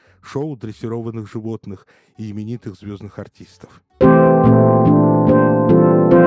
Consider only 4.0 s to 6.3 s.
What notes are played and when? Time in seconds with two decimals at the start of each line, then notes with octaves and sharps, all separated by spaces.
4.01 E3 A3 C4 G4 C5
4.44 A#2 A3 C4
4.85 E3 A3 D4
5.27 A#3 D4 G4 C5
5.69 E3 G3 C4 F4 A4
6.11 F3 C4 F4 C5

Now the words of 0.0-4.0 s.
шоу дрессированных животных и именитых звездных артистов.